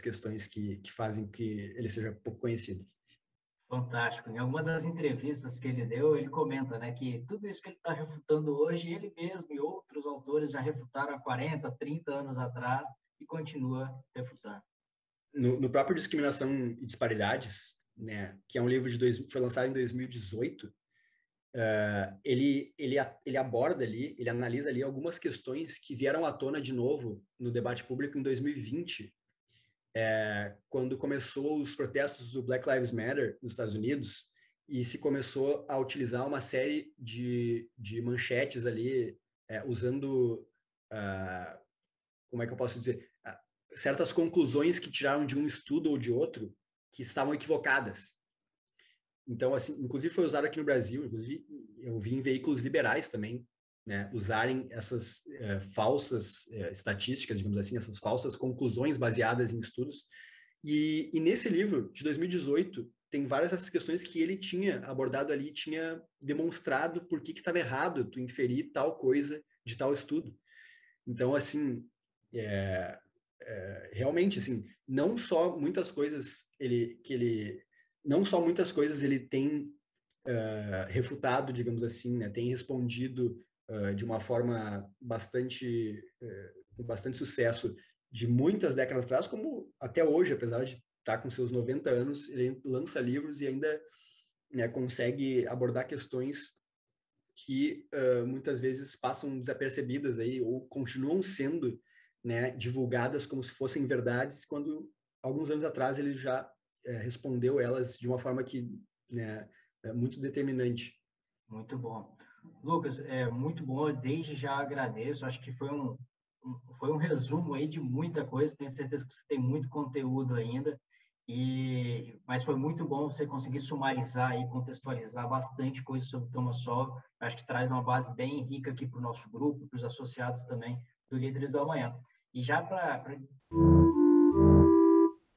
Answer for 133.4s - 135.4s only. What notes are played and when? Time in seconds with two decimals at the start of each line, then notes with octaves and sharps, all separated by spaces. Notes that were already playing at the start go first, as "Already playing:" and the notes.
133.53 E2 D3 F3 E4
133.93 D4 F4
134.33 E2 D3 G3 E4 G4